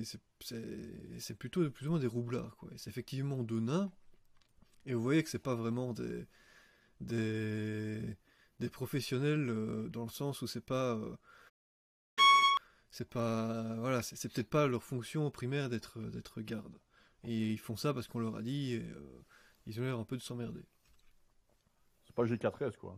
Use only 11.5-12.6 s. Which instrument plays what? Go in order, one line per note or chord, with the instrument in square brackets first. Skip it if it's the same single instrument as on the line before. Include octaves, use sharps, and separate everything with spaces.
[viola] C#6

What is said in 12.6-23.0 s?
c'est pas, voilà, c'est c'est peut-être pas leur fonction primaire d'être d'être garde. Et ils font ça parce qu'on leur a dit et euh, ils ont l'air un peu de s'emmerder. C'est pas G4S, quoi.